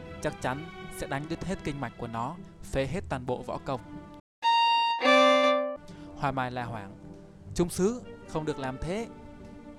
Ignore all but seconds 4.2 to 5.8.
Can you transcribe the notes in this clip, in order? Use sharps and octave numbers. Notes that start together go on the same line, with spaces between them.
A#5
C4 D5